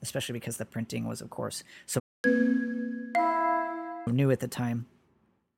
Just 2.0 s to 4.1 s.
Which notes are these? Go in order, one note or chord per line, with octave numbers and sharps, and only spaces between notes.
A#3 C4 B4 G#6
E4 F5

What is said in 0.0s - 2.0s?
especially because the printing was, of course, so